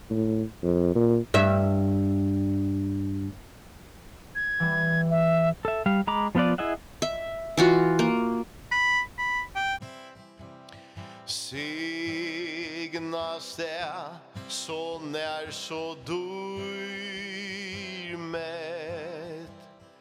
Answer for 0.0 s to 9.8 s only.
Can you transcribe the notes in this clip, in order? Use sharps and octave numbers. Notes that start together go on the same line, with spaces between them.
A2
F2
A#2
G2 E5
G#6
E3 G3
E5
A4 E5
G3 F5
G#3 A#5 B5 D6
F3 B3 F4 B4 D5
E4 G#4 D#5 E5 F#5
E5
E3 F4 F#4
A#3
B5
B5
G5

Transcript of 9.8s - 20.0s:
Si, egna stær Så när så dyr med.